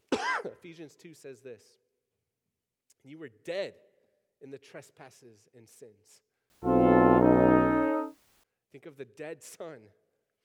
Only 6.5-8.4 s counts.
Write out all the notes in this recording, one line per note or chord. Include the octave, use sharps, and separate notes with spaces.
B1 C4 F4 A4
C#4 D#4 A4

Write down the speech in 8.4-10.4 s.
Think of the dead son